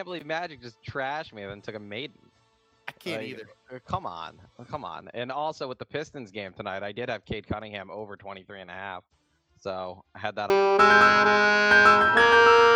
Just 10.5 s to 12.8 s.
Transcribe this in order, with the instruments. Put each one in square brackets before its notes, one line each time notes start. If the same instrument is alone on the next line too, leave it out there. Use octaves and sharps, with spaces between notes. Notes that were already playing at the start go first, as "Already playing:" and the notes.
Already playing: [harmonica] G3
[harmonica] G#3 [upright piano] E6
[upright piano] G6
E6
[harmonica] G#3
[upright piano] G6
E6
G6
[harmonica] A#3 [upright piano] G#6
[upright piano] G6
E6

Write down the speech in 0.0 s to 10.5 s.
believe Magic just trashed me and then took a maiden. Can't Like, either. uh, Come on, come on. And also with the Pistons game tonight, I did have Cade Cunningham over 23 and a half. So I had that